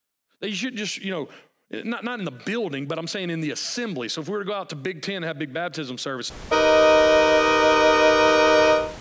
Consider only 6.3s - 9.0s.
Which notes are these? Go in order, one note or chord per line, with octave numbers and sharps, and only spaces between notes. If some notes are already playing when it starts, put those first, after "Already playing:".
D#4 G4 A#4 B4 D#5